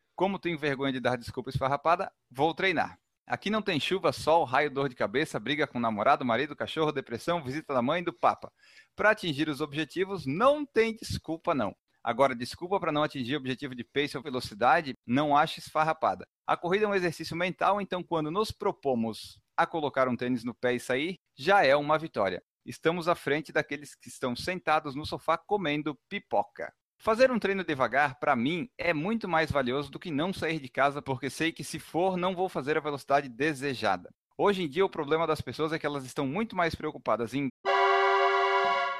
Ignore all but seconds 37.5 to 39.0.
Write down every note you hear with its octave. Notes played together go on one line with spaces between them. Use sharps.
G4 C#5 F5 B5